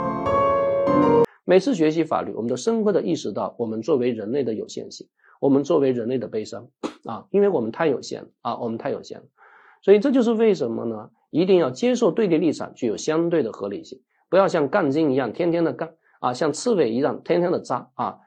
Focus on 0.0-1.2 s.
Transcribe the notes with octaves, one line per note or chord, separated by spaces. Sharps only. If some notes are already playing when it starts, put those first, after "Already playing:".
Already playing: C#3 F3 A3 C5 C6 C#6
C#5 C#6
D3 F#3 B3 D4 C5 C6
A#4 A#5